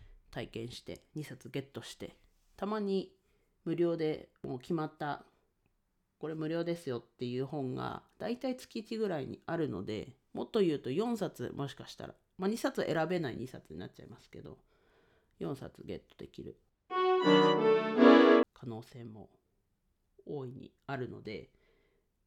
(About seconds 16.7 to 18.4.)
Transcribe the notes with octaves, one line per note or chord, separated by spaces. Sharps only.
F#4
D#3 F#3 D4 B5
A3 A4
B3 C#4 E4 G#4 A#4 D5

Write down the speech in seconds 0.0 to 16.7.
体験して2冊ゲットして、たまに無料でもう決まった、これ無料ですよっていう本が、だいたい月1ぐらいにあるので、もっと言うと4冊もしかしたら、まあ2冊選べない2冊になっちゃいますけど、4冊ゲットできる。